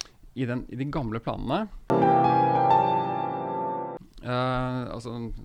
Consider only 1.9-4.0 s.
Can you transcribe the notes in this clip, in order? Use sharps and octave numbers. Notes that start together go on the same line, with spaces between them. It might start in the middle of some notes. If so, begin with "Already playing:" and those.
Already playing: C3 E3 G3 A#3 C#4 A5
G5
G#5
G5
A5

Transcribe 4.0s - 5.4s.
uh, altså,